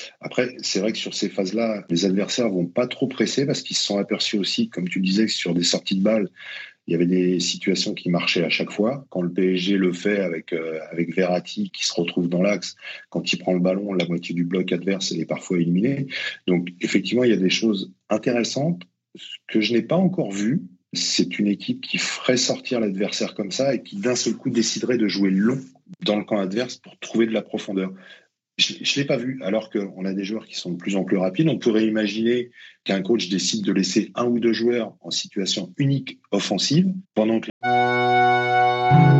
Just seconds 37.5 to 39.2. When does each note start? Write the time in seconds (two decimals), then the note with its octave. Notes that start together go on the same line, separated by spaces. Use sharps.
37.64 B2 F#5
38.91 C#3 E3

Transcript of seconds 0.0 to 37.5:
Après, c'est vrai que sur ces phases-là, les adversaires vont pas trop presser parce qu'ils se sont aperçus aussi, comme tu disais, sur des sorties de balles, il y avait des situations qui marchaient à chaque fois. Quand le PSG le fait avec, euh, avec Verratti qui se retrouve dans l'axe, quand il prend le ballon, la moitié du bloc adverse est parfois éliminée. Donc effectivement, il y a des choses intéressantes que je n'ai pas encore vues. C'est une équipe qui ferait sortir l'adversaire comme ça et qui d'un seul coup déciderait de jouer long dans le camp adverse pour trouver de la profondeur. Je ne l'ai pas vu, alors qu'on a des joueurs qui sont de plus en plus rapides. On pourrait imaginer qu'un coach décide de laisser un ou deux joueurs en situation unique offensive pendant que